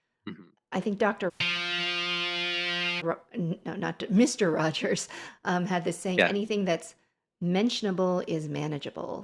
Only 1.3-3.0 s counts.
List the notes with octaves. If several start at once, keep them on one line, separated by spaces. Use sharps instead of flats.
F3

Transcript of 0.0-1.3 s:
hmm I think Dr.